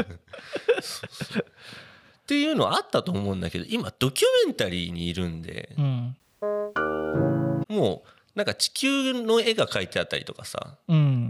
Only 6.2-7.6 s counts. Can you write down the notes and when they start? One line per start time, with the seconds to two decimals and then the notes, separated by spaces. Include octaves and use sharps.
6.42 G#3
6.76 D#2 D6 F6 F#6
7.14 A2 C#3 E3